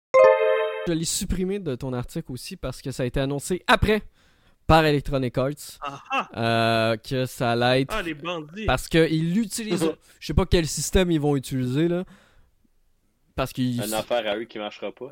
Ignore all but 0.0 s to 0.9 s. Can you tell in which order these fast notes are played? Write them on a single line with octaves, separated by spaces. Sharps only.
C5 D#5 A4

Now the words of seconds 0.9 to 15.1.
Je l'ai supprimé de ton article aussi parce que ça a été annoncé après par Electronic Arts ah, ah. Euh, que ça allait être. Ah, les bandits. Parce qu'ils l'utilisent. je sais pas quel système ils vont utiliser là. Parce qu'ils. Une affaire à eux qui marchera pas.